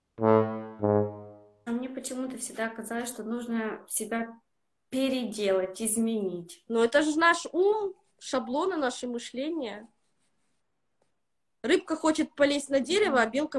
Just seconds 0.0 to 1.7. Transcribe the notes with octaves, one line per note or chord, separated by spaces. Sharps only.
A2
G#2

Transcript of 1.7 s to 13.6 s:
мне почему-то всегда казалось, что нужно себя переделать, изменить. Но это же наш ум, шаблоны наше мышление. Рыбка хочет полезть на дерево, а белка